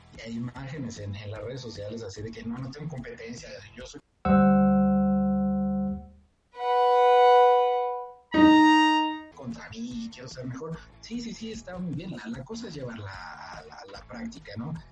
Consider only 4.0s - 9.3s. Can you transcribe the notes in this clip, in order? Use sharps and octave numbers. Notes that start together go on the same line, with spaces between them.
D2 G3 C5 F#5 E6
B4 F#5
D#4 A#5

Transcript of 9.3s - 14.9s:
contra mí y quiero ser mejor. Sí, sí, sí, está muy bien. La, cosa es llevarla a la, práctica, ¿no?